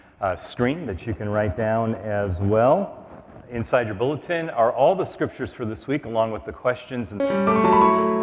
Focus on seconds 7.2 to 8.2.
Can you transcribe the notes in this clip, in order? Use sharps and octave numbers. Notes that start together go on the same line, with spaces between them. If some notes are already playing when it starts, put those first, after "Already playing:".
Already playing: C#4
G3
A3 D6
C#6
F#3 A5
B5
E4 C#6
A3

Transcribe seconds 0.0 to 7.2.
uh, screen that you can write down as well. Inside your bulletin are all the scriptures for this week, along with the questions and